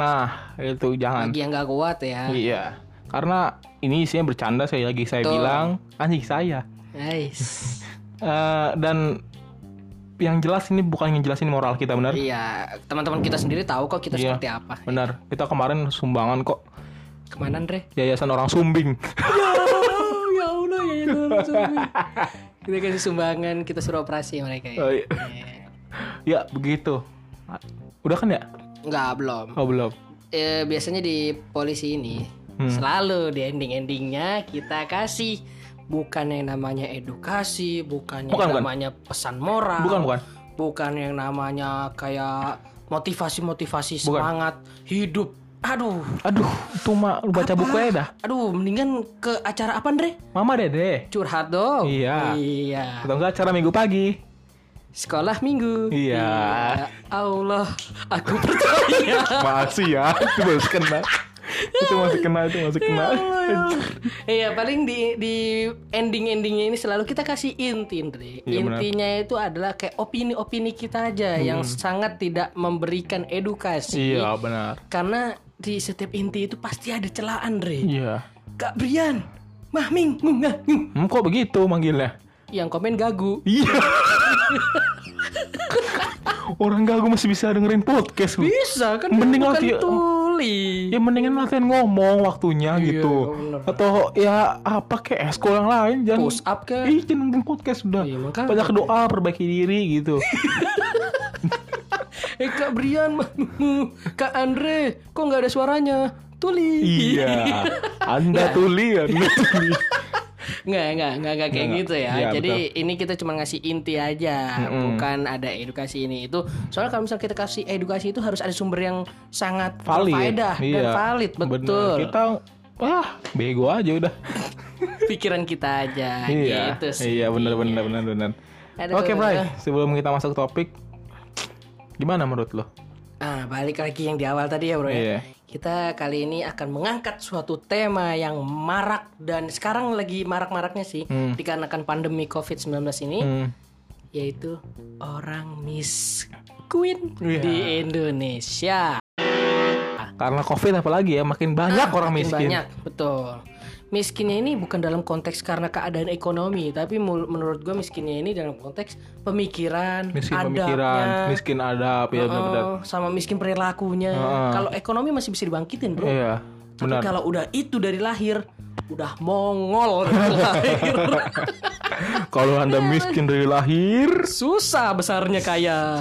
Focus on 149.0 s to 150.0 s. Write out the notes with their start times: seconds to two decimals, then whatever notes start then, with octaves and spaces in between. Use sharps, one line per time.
149.19 E3 F#3 G3 B3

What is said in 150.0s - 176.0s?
Karena Covid apalagi ya, makin banyak Ah, orang makin miskin. Banyak, betul. Miskinnya ini bukan dalam konteks karena keadaan ekonomi, tapi menurut gue miskinnya ini dalam konteks pemikiran, Miskin adabnya, pemikiran, miskin adab, ya benar-benar. Sama miskin perilakunya. Heeh. Kalau ekonomi masih bisa dibangkitin, bro. Iya, Tapi benar. kalau udah itu dari lahir, udah mongol dari lahir. Kalau Anda miskin dari lahir Susah besarnya kaya.